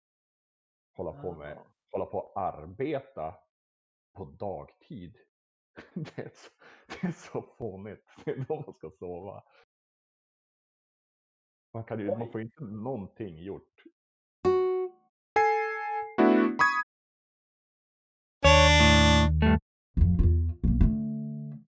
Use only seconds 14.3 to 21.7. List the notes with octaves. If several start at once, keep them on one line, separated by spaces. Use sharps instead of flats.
F#4
A4 G#5 C7
A3 B3 D4 E4 F#4
B5 C#6 D#6 G#6
D#2 D4 C#5
A2
G2 A3
D1 F2
E2 F4
B1 A#3
D3 A3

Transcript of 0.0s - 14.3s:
Hålla på med, Ja. hålla på och arbeta på dagtid. Det är, så, det är så fånigt. Det är då man ska sova. Man, kan ju, man får inte någonting gjort